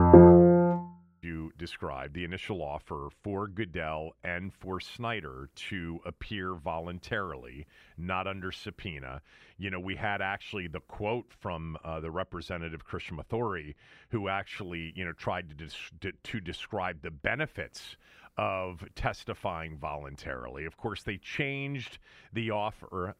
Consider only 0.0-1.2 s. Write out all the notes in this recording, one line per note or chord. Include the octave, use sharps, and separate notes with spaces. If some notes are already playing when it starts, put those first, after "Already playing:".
Already playing: F2
F3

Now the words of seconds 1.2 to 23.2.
you described, the initial offer for Goodell and for Snyder to appear voluntarily, not under subpoena. You know, we had actually the quote from uh, the representative Krishnamoorthi, who actually, you know, tried to, des- to describe the benefits of testifying voluntarily. Of course, they changed the offer,